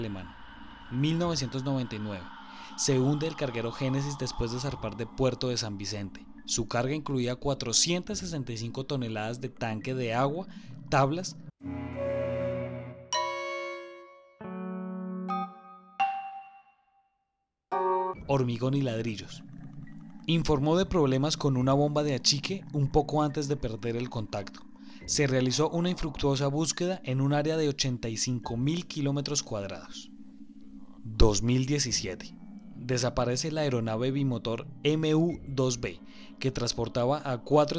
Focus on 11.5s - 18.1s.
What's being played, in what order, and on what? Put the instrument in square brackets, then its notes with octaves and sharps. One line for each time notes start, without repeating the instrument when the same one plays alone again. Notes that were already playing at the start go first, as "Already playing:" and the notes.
[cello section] F2 B2 [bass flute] C#4
[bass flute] C#5
[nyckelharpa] F4 C#5 [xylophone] D#5 B5
[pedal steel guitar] F#3 A3
[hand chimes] G5 D#6
[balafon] G5
[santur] F#3 F#4 G4